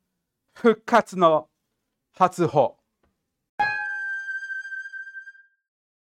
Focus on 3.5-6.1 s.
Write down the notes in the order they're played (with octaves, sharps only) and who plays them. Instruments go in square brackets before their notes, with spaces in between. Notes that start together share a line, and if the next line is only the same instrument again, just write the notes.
[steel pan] G#5 [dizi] G6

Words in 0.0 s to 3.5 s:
復活の初歩。